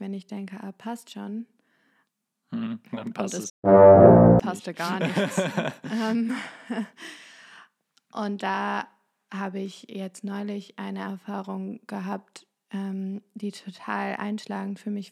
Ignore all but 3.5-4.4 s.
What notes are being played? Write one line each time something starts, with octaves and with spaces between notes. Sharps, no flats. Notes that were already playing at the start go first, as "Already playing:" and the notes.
G2
A#1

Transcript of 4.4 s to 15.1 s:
passte nicht. gar nichts. Ähm, und da habe ich jetzt neulich eine Erfahrung gehabt, ähm, die total einschlagend für mich